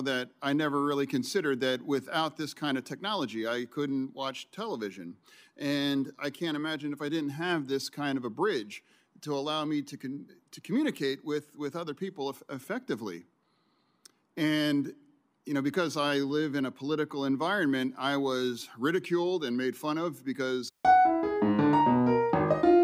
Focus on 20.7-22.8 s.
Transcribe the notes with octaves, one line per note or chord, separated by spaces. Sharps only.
F#5
E4
G#4
G#2
D3
A#5
B2
A#4
G#1
D#5
F4